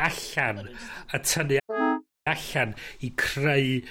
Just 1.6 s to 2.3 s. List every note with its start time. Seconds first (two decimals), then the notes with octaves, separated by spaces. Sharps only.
1.69 A3
1.73 G#4
1.76 C4
1.80 D#4